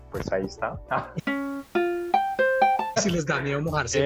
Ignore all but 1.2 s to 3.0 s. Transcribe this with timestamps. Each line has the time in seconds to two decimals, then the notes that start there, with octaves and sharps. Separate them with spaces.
1.27 C#4
1.75 F4
2.14 G5
2.39 C5
2.62 G5
2.79 A5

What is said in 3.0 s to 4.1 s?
si les da miedo mojarse